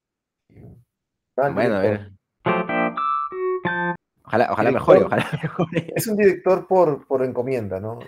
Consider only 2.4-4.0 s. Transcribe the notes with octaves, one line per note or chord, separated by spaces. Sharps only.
F3 F#3 A3 G4 C5
F3 A#3 D4 E5 G5
D6 E6
F#4
F3 A5 G6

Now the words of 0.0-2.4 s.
Bueno, a ver.